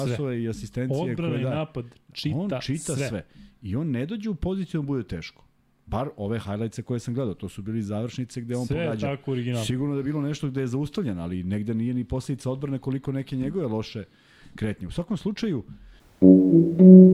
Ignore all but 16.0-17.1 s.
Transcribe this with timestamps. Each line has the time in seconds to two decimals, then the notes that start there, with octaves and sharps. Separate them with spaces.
16.22 F#2
16.51 E3
16.79 F#3